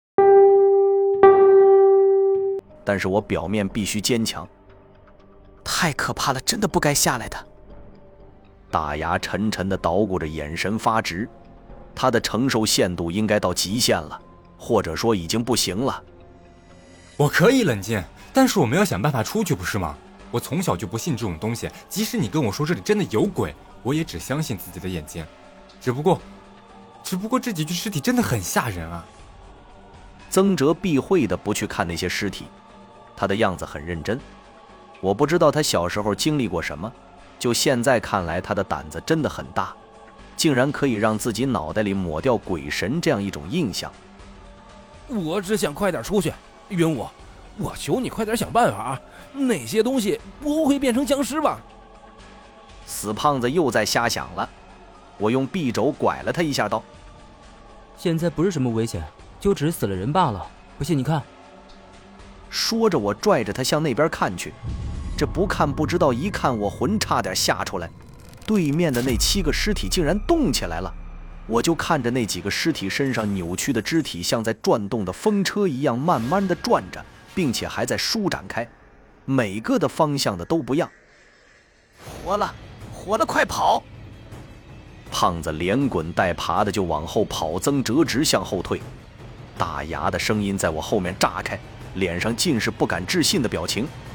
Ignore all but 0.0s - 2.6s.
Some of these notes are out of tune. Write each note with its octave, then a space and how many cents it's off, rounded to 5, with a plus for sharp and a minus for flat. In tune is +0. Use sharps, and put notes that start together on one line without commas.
G4 +10
G4 -10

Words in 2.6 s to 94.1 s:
但是我表面必须坚强。太可怕了，真的不该下来的。大牙沉沉地捣鼓着，眼神发直。他的承受限度应该到极限了，或者说已经不行了。我可以冷静，但是我们要想办法出去，不是吗？我从小就不信这种东西，即使你跟我说这里真的有鬼，我也只相信自己的眼睛。只不过，只不过这几具尸体真的很吓人啊！曾哲避讳的不去看那些尸体，他的样子很认真。我不知道他小时候经历过什么，就现在看来，他的胆子真的很大，竟然可以让自己脑袋里抹掉鬼神这样一种印象。我只想快点出去，云武，我求你快点想办法啊，那些东西不会变成僵尸吧？死胖子又在瞎想了。我用臂肘拐了他一下，道：“现在不是什么危险，就只是死了人罢了。不信你看。”说着，我拽着他向那边看去。这不看不知道，一看我魂差点吓出来。对面的那七个尸体竟然动起来了，我就看着那几个尸体身上扭曲的肢体，像在转动的风车一样，慢慢的转着，并且还在舒展开，每个的方向的都不一样。活了，活了，快跑！胖子连滚带爬的就往后跑，曾折直向后退。大牙的声音在我后面炸开，脸上尽是不敢置信的表情。